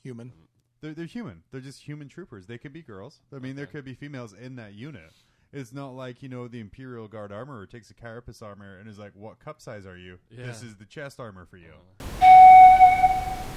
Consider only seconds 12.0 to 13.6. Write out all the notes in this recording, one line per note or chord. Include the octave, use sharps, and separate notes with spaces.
F#5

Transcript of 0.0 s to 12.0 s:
Human. They're, they're human. They're just human troopers. They could be girls. I mean, there could be females in that unit. It's not like, you know, the Imperial Guard armorer takes a carapace armor and is like, what cup size are you? Yeah. This is the chest armor for you.